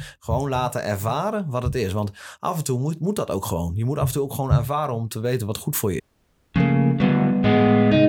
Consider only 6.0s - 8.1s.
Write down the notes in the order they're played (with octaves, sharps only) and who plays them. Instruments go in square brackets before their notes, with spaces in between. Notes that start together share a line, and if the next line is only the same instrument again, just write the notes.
[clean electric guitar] C#3 [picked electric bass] F3 A3 A#3
[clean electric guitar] D3 F#3 [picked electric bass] G3 B3
[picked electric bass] A2 [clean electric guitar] G#3 B3
[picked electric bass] C#3 G#3 [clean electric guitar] D#4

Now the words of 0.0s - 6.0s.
Gewoon laten ervaren wat het is. Want af en toe moet, moet dat ook gewoon. Je moet af en toe ook gewoon ervaren om te weten wat goed voor je